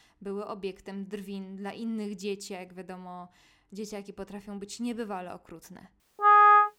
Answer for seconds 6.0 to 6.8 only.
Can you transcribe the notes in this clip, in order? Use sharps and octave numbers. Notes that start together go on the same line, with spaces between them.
G#4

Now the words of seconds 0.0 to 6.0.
były obiektem drwin dla innych dzieci, jak wiadomo, dzieciaki potrafią być niebywale okrutne.